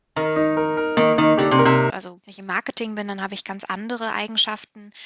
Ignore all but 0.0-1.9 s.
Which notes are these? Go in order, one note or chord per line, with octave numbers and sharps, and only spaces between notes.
D#3 A#4
D#4
A#4
A#4
D#3 A#3
D#3 D#4
D3 G4
C3
A#4
C3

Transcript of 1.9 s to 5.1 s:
Also wenn ich im Marketing bin, dann habe ich ganz andere Eigenschaften.